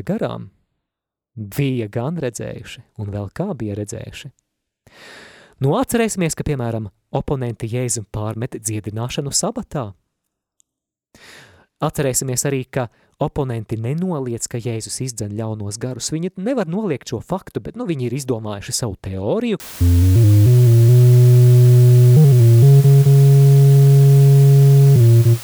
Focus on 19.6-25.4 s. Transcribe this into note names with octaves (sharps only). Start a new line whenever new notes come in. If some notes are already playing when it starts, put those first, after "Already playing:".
F2
F#2
A#2
G#2
B2
A#2
B2
D#3
C#3
B2
A#2
C#3
C#3
C#3
B2
A#2
A#2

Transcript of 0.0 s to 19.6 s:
garām. Bija gan redzējuši, un vēl kā bija redzējuši. Nu, atcerēsimies, ka, piemēram, oponenti Jēzum pārmet dziedināšanu sabatā. Atcerēsimies arī, ka oponenti nenoliec, ka Jēzus izdzen ļaunos garus. Viņi nevar noliegt šo faktu, bet nu, viņi ir izdomājuši savu teoriju,